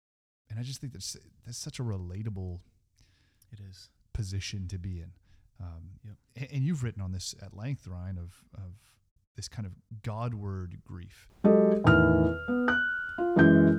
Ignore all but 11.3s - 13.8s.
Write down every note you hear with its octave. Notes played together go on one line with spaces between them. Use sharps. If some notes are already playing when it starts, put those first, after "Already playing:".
F#3 G#3 G4 A4 D#5
E2 A2 D#3 F6
B3
F#6
F4
F#2 E3 G#3 G6